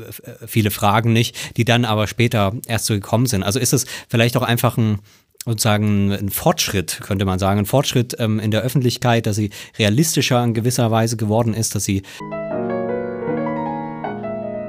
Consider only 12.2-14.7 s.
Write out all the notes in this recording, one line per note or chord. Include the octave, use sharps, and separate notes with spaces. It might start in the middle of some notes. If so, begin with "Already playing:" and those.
Already playing: D#3 G#3 B5
E5
A#2 F#3 A#3 D#5
C#5
B4
A#4
D#3 A#3 B4
C#5
B5
A#5
G#5
A#2 G#3 F#5
E5
D#5
D#5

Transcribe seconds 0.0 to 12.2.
viele Fragen nicht, die dann aber später erst so gekommen sind. Also ist es vielleicht auch einfach ein sozusagen ein Fortschritt, könnte man sagen, ein Fortschritt ähm, in der Öffentlichkeit, dass sie realistischer in gewisser Weise geworden ist, dass sie